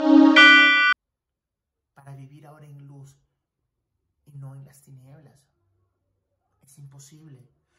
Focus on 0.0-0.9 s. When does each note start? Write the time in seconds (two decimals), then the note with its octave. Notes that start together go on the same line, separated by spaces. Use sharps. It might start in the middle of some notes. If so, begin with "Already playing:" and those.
Already playing: C#4 D#4
0.36 D6 F#6 B6 D7 G7